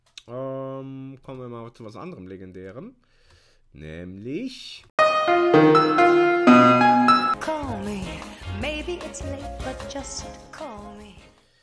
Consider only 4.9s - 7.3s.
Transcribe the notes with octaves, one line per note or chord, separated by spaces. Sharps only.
D#5
F4
D#3
E6
F4
B2
G#5
E6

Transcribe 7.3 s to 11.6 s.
Call me. Maybe it's late, but just call me.